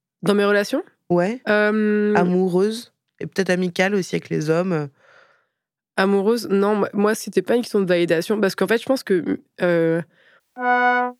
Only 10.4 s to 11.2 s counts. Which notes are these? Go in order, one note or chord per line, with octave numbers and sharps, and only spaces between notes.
B3 F#5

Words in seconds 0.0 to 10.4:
Dans mes relations Ouais. Euh, Amoureuse et peut-être amicale aussi avec les hommes. amoureuse, non, moi- c'était pas une question de validation. Parce qu'en fait, je pense que, euh,